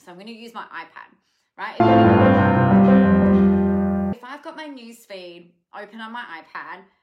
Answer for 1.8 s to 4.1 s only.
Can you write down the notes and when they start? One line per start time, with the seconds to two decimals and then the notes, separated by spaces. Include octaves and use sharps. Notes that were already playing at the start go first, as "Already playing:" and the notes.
Already playing: A2 A3 F4 F5
1.88 C4
2.04 G2
2.21 C4
2.37 C3
2.55 C3
2.71 G3
2.88 C4
3.04 F2
3.22 G3